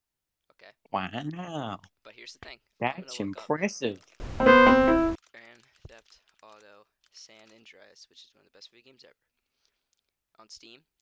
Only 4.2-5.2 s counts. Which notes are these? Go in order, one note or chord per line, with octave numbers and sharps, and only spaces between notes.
C4
B3 C5
C4
E4